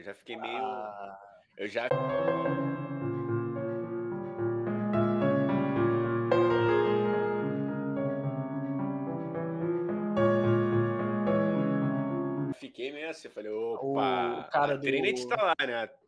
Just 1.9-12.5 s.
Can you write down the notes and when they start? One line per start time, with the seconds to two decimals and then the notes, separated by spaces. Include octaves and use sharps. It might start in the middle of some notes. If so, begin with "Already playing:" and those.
1.91 C3 C5
2.09 C#5
2.18 E3
2.28 C5
2.45 C#3 C5
2.73 C#3
3.01 A#2
3.28 A#2
3.56 F3 C#5
3.83 F3
4.12 G3
4.38 A#2
4.67 G#3
4.93 A#2 E5
5.21 C#3 C#5
5.49 G3
5.76 A#2
6.04 A#2
6.31 F3 C5
6.50 A#4
6.59 A#2
6.69 G#4
6.86 G#3 G#4
7.05 A#4
7.13 G#3
7.41 C#3 G#4
7.68 C#3 A#4
7.96 C3 C#5
8.23 C3
8.52 C#3
8.79 G3
9.07 E3
9.34 E3
9.61 F3
9.89 G#3
10.17 A#2 C#5
10.44 A#2
10.72 A#2
10.99 G#3
11.27 E3 C#5
11.54 C#3
11.82 C3
12.10 F3
12.37 C#3